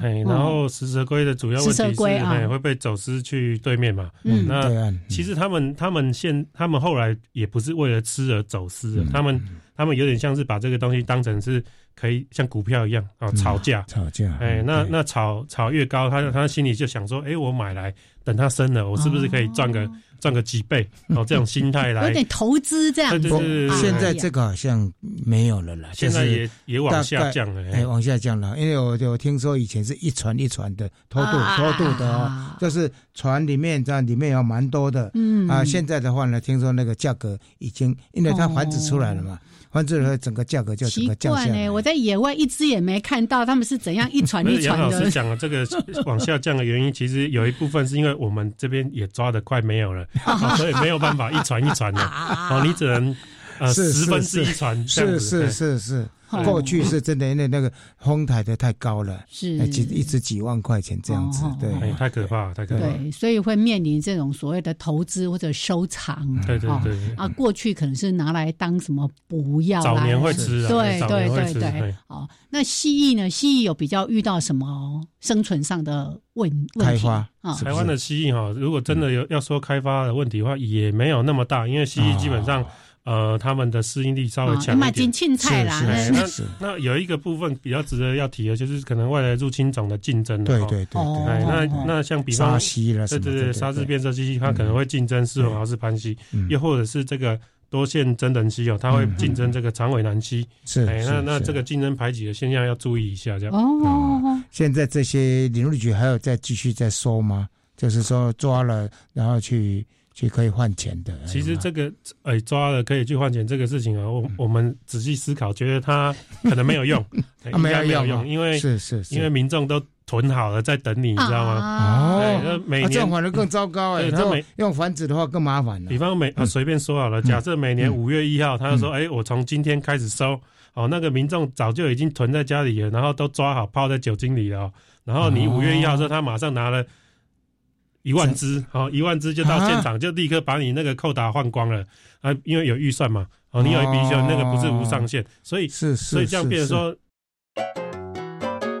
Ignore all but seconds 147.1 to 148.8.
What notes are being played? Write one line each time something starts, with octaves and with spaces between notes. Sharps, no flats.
C#5 E5 F#5 G5
B1 F3 G#3 C5
F#2
E3 F#4
G2 A#3 C5 D5 G5 B5
A#3 F#4 G#4 C#5 D#5